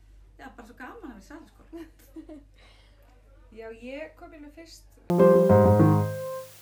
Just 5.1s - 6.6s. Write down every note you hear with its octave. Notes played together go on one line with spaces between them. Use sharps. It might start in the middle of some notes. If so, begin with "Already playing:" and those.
Already playing: F3
G3 C5
G3
G#2 C5
G#2
D#3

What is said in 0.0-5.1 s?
já, bara svo gaman að vera í salaskóla. Já, ég kom inn fyrst